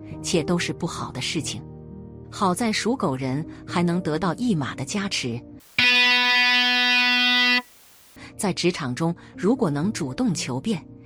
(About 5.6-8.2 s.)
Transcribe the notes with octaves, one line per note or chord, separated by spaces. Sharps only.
B3 B4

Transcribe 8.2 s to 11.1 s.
在职场中如果能主动求变，